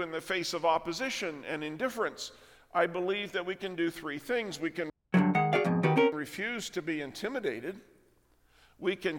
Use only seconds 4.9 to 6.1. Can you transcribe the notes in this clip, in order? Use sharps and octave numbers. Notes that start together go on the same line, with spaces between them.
G2 D3 E3 F#3
D#3 G#3 F#5
F#4 G#4 D5 F5
F2 G#2 B2
D#3 F#4 G4 B4
C4 C#4 A#4